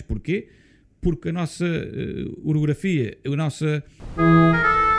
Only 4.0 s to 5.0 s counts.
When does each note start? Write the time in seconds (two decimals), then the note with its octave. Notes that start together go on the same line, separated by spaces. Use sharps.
4.18 E3 G#4
4.53 A#4
4.63 A4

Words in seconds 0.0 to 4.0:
Porquê? Porque a nossa eh, orografia, a nossa